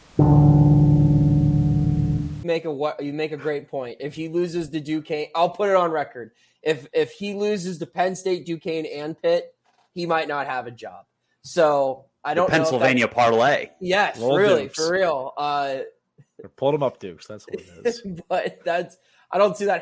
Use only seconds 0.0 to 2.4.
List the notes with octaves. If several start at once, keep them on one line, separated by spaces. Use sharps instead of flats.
D#1 A1 D3